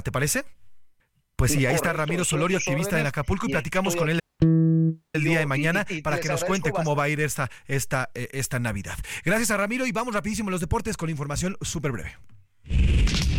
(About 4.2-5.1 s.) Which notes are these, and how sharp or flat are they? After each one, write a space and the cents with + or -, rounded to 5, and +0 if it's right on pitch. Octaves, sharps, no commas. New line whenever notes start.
E3 -30